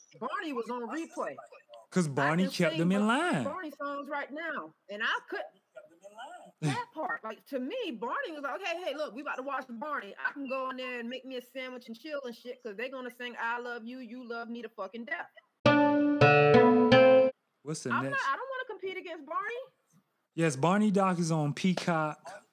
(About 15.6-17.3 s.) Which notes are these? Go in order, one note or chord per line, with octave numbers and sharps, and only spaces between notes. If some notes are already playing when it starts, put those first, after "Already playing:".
D4
D3
B3
C4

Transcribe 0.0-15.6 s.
Barney was on replay. Because Barney kept them in line. Barney songs right now, and I couldn't. That part, like to me, Barney was like, okay, hey, look, we about to watch Barney. I can go in there and make me a sandwich and chill and shit because they're gonna sing "I love you, you love me" to fucking death.